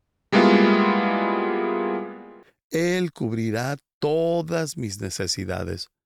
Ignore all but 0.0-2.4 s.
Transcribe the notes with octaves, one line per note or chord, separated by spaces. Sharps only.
G3 G#3 A#3 B3 E4 F4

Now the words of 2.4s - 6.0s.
Él cubrirá todas mis necesidades.